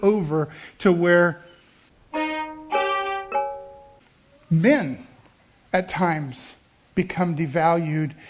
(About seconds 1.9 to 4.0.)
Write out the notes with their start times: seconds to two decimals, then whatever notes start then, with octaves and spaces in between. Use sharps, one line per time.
2.14 D#4 C5 D#5 A#5
2.72 G4 A#4 C#5 G#5
3.32 A#4 C#5 G#5